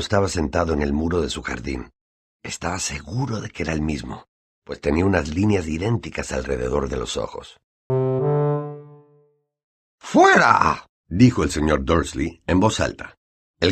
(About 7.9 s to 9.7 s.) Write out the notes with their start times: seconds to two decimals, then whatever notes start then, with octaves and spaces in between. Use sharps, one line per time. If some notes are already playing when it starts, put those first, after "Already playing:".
Already playing: C3
8.21 D3